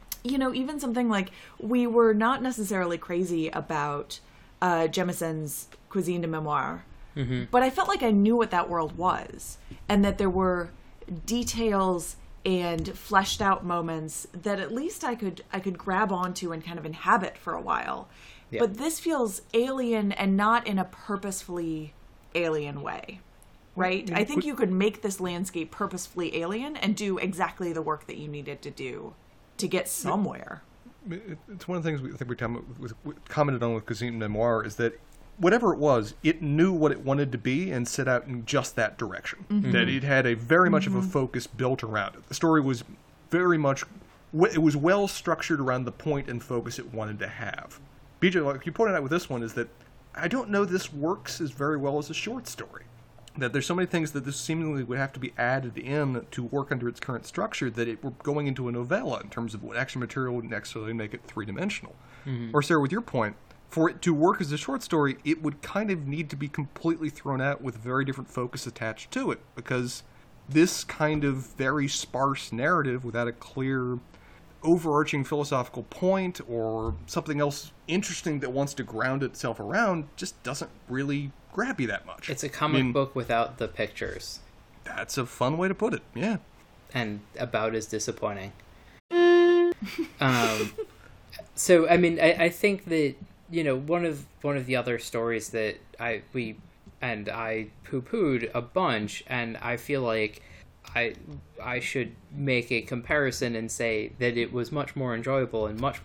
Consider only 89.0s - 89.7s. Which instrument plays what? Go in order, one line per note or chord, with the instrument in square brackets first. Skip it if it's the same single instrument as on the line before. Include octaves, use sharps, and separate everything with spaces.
[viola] F4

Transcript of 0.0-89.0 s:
you know even something like we were not necessarily crazy about uh, Jemisin's Cuisine des Mémoires but i felt like i knew what that world was and that there were details and fleshed out moments that at least i could i could grab onto and kind of inhabit for a while but this feels alien and not in a purposefully alien way. Right? I think you could make this landscape purposefully alien and do exactly the work that you needed to do to get somewhere. It's one of the things we I think we, we commented on with Cuisine Memoir is that whatever it was, it knew what it wanted to be and set out in just that direction. Mm-hmm. That it had a very much of a mm-hmm. focus built around it. The story was very much it was well structured around the point and focus it wanted to have. BJ, like you pointed out with this one, is that I don't know this works as very well as a short story. That there's so many things that this seemingly would have to be added in to work under its current structure that it were going into a novella in terms of what action material wouldn't necessarily make it three dimensional. Mm-hmm. Or Sarah, with your point, for it to work as a short story, it would kind of need to be completely thrown out with a very different focus attached to it because this kind of very sparse narrative without a clear overarching philosophical point or something else interesting that wants to ground itself around just doesn't really grab you that much. It's a comic I mean, book without the pictures, That's a fun way to put it. Yeah. and about as disappointing.